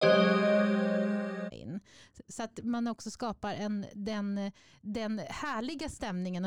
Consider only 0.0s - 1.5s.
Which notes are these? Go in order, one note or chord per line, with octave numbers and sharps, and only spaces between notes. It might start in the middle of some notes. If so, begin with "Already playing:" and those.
F#3 G#3 G4 C5 C#5 D#5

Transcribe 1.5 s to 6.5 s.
in. Så att man också skapar en, den, den härliga stämningen